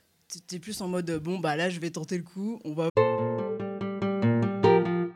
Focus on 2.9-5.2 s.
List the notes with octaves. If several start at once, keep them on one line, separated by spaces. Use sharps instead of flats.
A#2 A4 C5
A#2
G3
G3
G3
G3
A#2
G3
F3 G4 A#4
F3